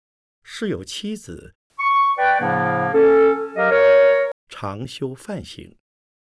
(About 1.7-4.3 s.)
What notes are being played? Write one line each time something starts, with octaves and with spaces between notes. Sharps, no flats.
C#6
B4 D5 G5
A2 C#3 F3 A#3 D4 F#5
C#4 A4
F#3 G4 A#4 D#5 F5
A#4 C#5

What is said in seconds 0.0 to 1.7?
是有妻子